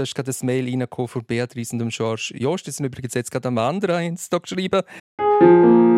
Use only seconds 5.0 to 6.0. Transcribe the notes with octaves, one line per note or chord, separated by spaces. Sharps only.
G#4
F3
A#3